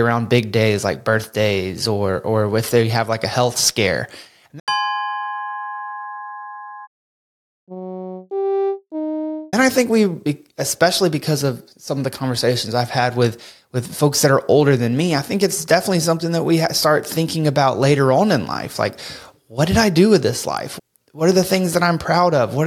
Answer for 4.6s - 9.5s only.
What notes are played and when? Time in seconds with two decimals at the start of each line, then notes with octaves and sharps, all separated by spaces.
4.68 G#5 C6 G#6
7.70 F#3
8.32 G4
8.93 D#4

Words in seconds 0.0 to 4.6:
around big days, like birthdays or, or if they have like a health scare. And